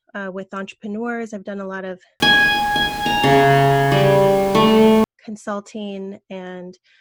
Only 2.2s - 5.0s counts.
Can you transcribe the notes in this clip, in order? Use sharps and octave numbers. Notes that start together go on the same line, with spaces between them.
G#5
G#5
A#5
C#3
G3
A3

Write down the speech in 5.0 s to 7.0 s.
consulting and